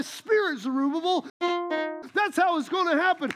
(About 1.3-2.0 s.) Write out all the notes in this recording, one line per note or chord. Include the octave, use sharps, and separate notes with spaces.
F4
D#4